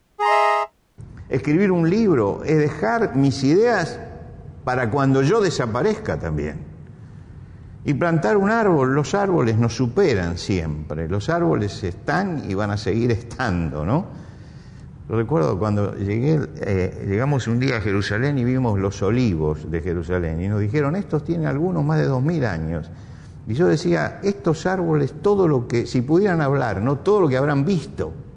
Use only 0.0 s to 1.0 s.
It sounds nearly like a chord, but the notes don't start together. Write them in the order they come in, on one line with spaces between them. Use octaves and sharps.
G#4 A#5 C6 D#5 E5